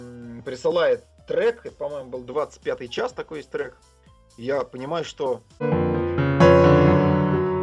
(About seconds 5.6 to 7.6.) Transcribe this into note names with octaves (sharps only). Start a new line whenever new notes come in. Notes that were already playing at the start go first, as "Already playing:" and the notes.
Already playing: D3 A#3 B4
F2
F3
C#3
F2 B4 C#5
D3
F#2
F#2
F#3